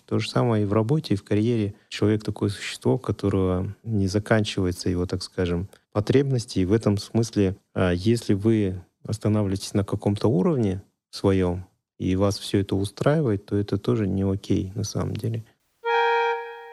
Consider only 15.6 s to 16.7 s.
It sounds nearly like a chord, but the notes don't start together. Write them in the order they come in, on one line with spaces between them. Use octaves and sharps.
A#4 G#5 G5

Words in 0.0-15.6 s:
То же самое и в работе, и в карьере. Человек такое существо, которого не заканчивается его, так скажем, потребности. И в этом смысле, а, если вы останавливаетесь на каком-то уровне, своем, и вас все это устраивает, то это тоже не окей на самом деле.